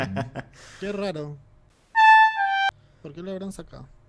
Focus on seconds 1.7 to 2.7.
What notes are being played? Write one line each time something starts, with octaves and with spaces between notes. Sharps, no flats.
A5
G5